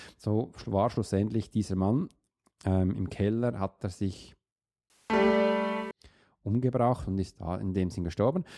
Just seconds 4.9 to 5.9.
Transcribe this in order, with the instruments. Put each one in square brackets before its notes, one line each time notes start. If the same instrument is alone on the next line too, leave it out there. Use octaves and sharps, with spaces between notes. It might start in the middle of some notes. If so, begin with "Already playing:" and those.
[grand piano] G3 A3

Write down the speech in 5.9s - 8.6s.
umgebracht und ist da in dem Sinn gestorben.